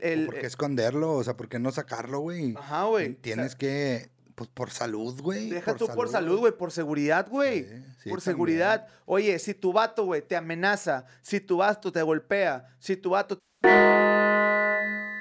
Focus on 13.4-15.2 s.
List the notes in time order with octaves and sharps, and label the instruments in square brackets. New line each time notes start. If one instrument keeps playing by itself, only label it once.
[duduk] G#3 [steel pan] E4 F#4 A#4 [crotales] A6 B6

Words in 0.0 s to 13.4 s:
el, ¿Por qué esconderlo? O sea, ¿por qué no sacarlo, güey? Ajá, güey. Tienes O sea, que... Pues por salud, güey. Deja tú por salud, güey, por seguridad, güey. Sí, sí, por también. seguridad. Oye, si tu vato, güey, te amenaza, si tu vato te golpea, si tu vato